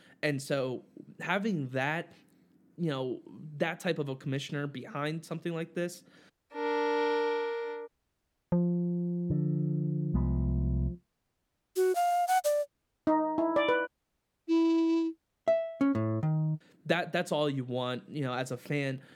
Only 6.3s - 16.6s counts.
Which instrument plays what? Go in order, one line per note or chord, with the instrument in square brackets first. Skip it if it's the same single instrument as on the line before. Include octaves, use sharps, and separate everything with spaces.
[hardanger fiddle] D4 A#4
[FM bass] F3
[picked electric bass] D3
C2 G#3 B3
[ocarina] F#4
F5
F#5
D5
[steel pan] D#4
E4
D5
B4
[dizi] E4
[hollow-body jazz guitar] E5
C#4
A2
D#3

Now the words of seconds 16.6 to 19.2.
that that's all you want, you know, as a fan.